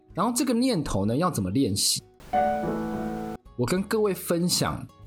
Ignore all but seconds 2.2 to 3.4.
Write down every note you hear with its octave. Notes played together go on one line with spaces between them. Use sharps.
A2 D5 F#5
E3 A3
A2